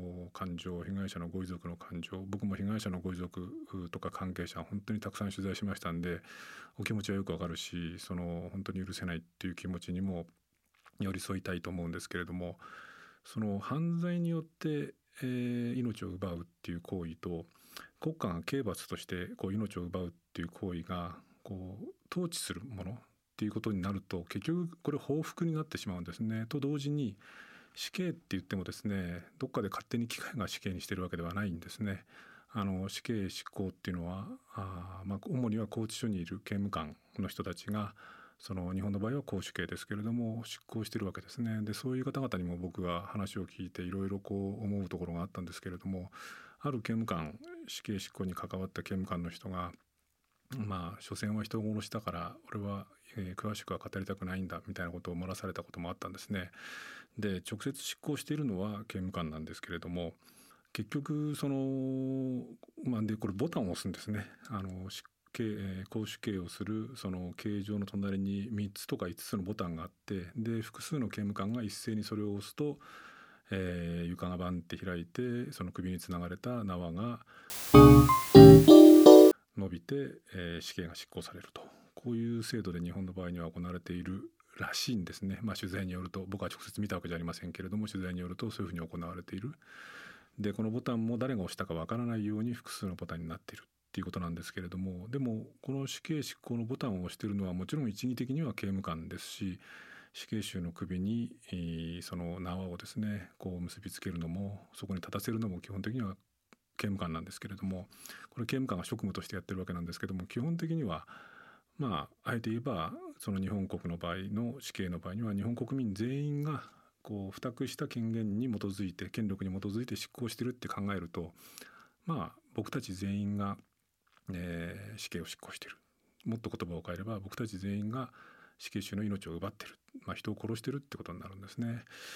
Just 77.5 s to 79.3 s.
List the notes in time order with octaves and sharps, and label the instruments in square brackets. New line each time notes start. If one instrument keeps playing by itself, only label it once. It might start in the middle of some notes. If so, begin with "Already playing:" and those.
[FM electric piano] C#2 B2 D4 G#4 C#6 D#6
C6
C2 A2 D#3 C#4 G4
D#4 F4 G4 D5
D#4 F#4 A4 B4 D5